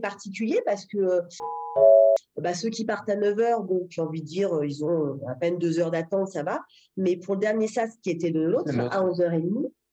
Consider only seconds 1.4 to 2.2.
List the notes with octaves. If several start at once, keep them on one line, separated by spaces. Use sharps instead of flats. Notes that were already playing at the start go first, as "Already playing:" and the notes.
Already playing: A#4 G#5 B5
G#4 C#5 E5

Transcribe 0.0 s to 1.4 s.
particulier parce que euh,